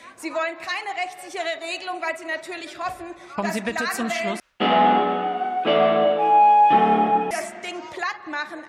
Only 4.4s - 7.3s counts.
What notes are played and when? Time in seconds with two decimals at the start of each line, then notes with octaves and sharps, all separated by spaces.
4.60 G#2 F#3 B3 D4 G#4 F#5
4.70 E5
4.80 F#5
5.65 E3 A3 E4 A4 D5
6.18 G#5
6.70 D3 F#3 A3